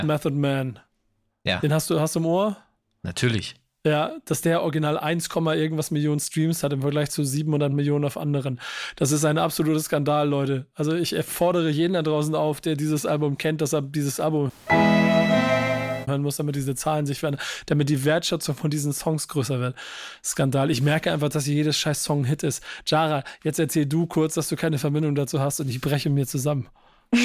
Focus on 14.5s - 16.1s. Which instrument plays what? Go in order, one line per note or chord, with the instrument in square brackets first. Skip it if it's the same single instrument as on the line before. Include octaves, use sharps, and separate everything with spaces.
[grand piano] E2 G#5 B6 [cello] E3 G#3 [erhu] E5
[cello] A#2 C4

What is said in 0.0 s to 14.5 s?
Method Man, Ja, den hast du, hast du im Ohr? natürlich. Ja, dass der original 1, irgendwas Millionen Streams hat im Vergleich zu 700 Millionen auf anderen. Das ist ein absoluter Skandal, Leute. Also ich fordere jeden da draußen auf, der dieses Album kennt, dass er dieses Album